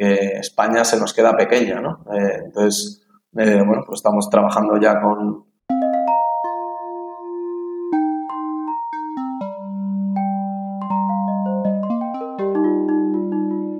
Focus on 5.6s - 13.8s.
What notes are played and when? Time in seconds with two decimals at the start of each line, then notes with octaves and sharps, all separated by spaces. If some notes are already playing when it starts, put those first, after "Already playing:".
5.70 C4 F5
5.82 D#5
5.94 F5
6.08 A#5
6.44 F4
7.92 D#4 G5
8.30 C6
8.68 A#5
8.93 D#4
9.17 C4
9.41 G3
10.16 G5
10.82 C6
10.90 G3 A#5
11.09 F5
11.28 D#5
11.46 C5
11.65 G3 D#5
11.83 C6
11.90 A#3
12.01 G5
12.14 C4
12.21 A#4
12.38 G3 G4
12.55 D#4
12.64 F4
12.89 D#4
13.14 F4
13.32 D#4
13.51 F4